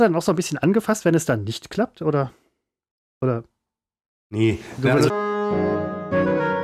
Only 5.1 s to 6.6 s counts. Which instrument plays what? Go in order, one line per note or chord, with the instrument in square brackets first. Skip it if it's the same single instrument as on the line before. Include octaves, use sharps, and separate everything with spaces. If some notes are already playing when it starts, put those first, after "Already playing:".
Already playing: [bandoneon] G#3 G#4
[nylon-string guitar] F#2 D#3 F#3 C#4 F#4
[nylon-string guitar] D#3 F#3 C#4 [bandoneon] C#5
[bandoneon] B4
A#4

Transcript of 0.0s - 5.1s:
dann auch so ein bisschen angefasst, wenn es dann nicht klappt? Oder? Oder Nee, also